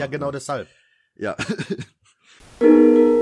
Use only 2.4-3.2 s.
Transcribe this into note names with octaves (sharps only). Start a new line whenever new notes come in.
B3 D#4 G#4 A#4
A#4